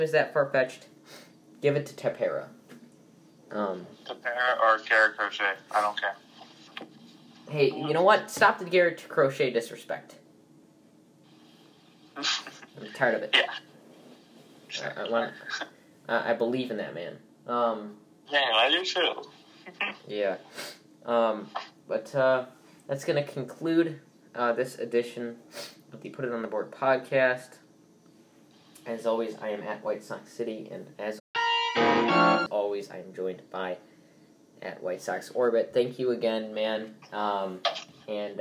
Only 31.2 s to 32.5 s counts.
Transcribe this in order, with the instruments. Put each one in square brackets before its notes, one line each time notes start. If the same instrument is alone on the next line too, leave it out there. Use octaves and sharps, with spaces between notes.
[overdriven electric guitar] A#4 [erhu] B5
[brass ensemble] G1 D#2 A#3 [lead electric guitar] A#2 [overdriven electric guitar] C4 G#4
[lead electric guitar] A2 [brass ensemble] F3 D4 [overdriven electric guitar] C#5 [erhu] F6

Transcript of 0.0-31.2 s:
is that far fetched, give it to Tepera. Um, Tepera or Garrett Crochet. I don't care. hey, you know what? Stop the Garrett Crochet disrespect. I'm tired of it. yeah. I, I, want, I, I believe in that man. Um, Yeah, I do too. yeah. Um, but uh, that's gonna conclude uh, this edition of the Put It on the Board podcast. As always, I am at White Sox City, and as